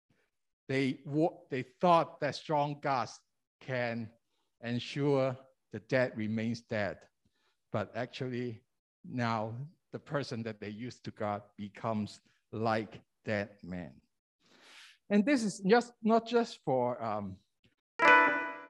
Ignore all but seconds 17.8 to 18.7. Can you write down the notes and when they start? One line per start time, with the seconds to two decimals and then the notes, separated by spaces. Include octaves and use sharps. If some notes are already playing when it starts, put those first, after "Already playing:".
17.99 A#4
18.02 E4
18.05 D4
18.08 B4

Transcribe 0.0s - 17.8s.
They, they thought that strong gods can ensure the dead remains dead. But actually, now the person that they used to guard becomes like dead man. And this is just not just for um,